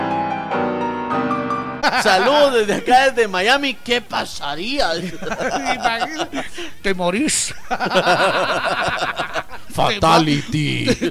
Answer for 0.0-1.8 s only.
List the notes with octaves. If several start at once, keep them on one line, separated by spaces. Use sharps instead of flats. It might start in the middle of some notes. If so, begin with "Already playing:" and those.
Already playing: G#2 E3 G3 C4 G#5
G#5
G5
G2 D#3 F#3 B3 G5
A#5
E2 C3 D#3 G3 D#6
D6
D6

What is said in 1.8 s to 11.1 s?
Saludos desde acá, desde Miami. ¿Qué pasaría? Te morís. Fatality.